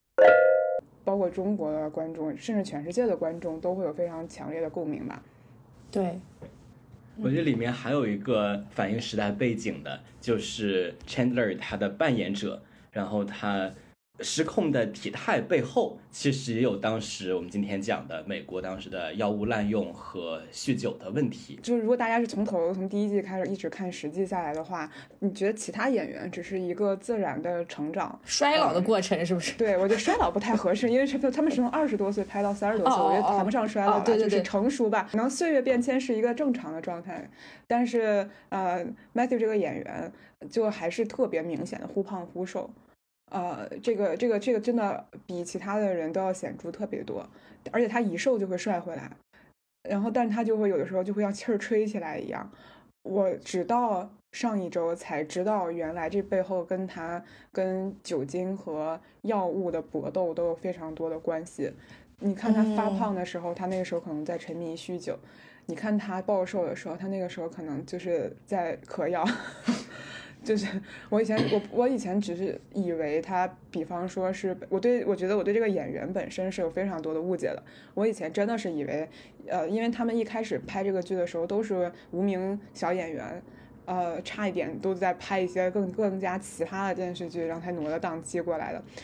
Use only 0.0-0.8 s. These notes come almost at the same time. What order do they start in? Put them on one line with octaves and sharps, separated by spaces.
C5 D#5 F5 B4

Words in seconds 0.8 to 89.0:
包括中国的观众，甚至全世界的观众都会有非常强烈的共鸣吧？对，我觉得里面还有一个反映时代背景的，就是 Chandler 他的扮演者，然后他。失控的体态背后，其实也有当时我们今天讲的美国当时的药物滥用和酗酒的问题。就是如果大家是从头从第一季开始一直看十季下来的话，你觉得其他演员只是一个自然的成长、衰老的过程，是不是？对，我觉得衰老不太合适，因为是他们是从二十多岁拍到三十多岁，我觉得谈不上衰老，就是成熟吧。可能岁月变迁是一个正常的状态，但是呃，Matthew 这个演员 就还是特别明显的忽胖忽瘦。呃，这个这个这个真的比其他的人都要显著特别多，而且他一瘦就会帅回来，然后但是他就会有的时候就会像气儿吹起来一样。我直到上一周才知道，原来这背后跟他跟酒精和药物的搏斗都有非常多的关系。你看他发胖的时候，他那个时候可能在沉迷酗酒；你看他暴瘦的时候，他那个时候可能就是在嗑药。就是我以前我我以前只是以为他，比方说是我对我觉得我对这个演员本身是有非常多的误解的。我以前真的是以为，呃，因为他们一开始拍这个剧的时候都是无名小演员，呃，差一点都在拍一些更更加奇葩的电视剧，让他挪了档期过来的。